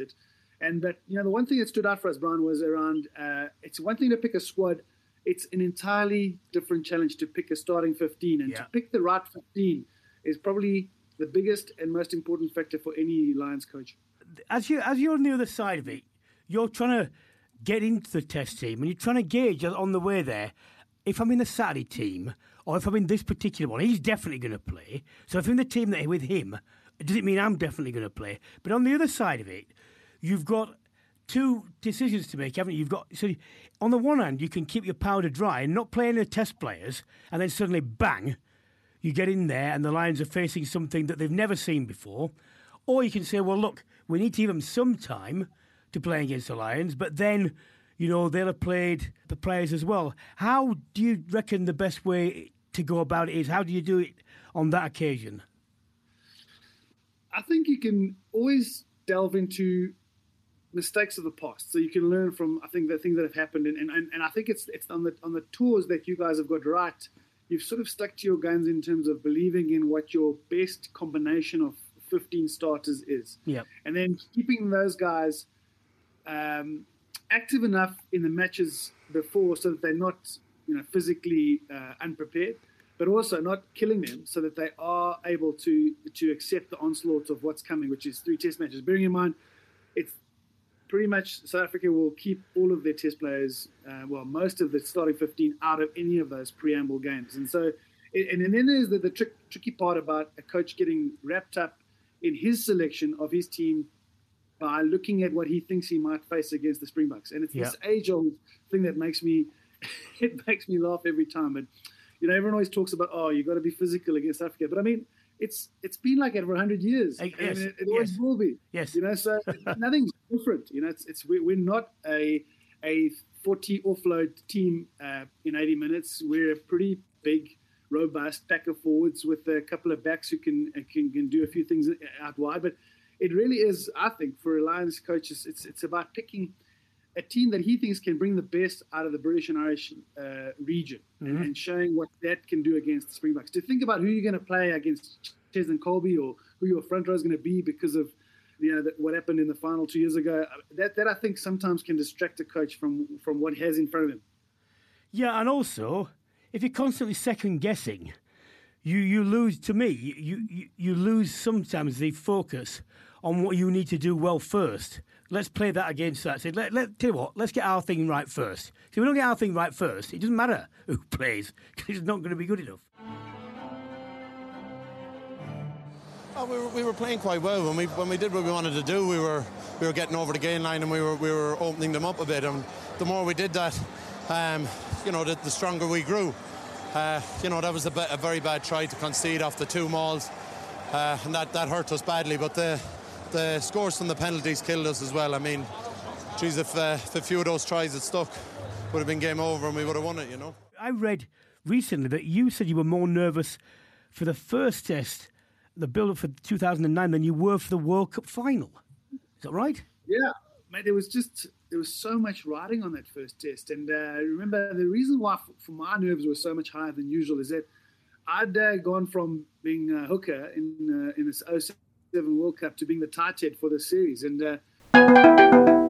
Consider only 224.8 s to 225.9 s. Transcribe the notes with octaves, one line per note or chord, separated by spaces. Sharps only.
B3 G#5
B3
G5
E4
G4 G5
B3
E4